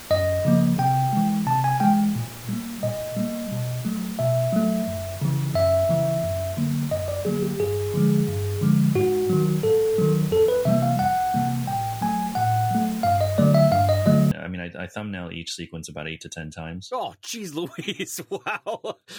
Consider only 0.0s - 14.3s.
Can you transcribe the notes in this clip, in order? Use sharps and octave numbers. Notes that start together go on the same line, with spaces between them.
F#2 D#5
C#3 F3 A#3
C3 G5
E3 G#3
C3 A5
G#5
E3 G#3 G5
A#2
G3 A#3
A#2 D#5
G3 A#3
B2
F#3 A3
B2 E5
F#3 A3
F#2
C#3 E3
F#2 E5
C#3 E3
F#2
D3 F#3 A#3
F#2 D#5
D5
D3 F#3 A#3 G#4
G4
G2 G#4
D3 F3 G#3
G2
D3 F3 G#3
G#2 F#4
D#3 F#3
G#2 A4
D#3 F#3
F2 A4
B4
C3 E3 G3 A#3 E5
F5
F2 F#5
C3 E3 G3 A#3
A2 G5
F#3 A3 G#5
A2 F#5
F#3 A3
G2 F5
D#5
D3 F#3 A3 D5
E5
G2 F5
D#5
D3 F#3 A3 D#5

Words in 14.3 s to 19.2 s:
I mean, I, I thumbnail each sequence about eight to ten times. Oh, geez, Louise! Wow.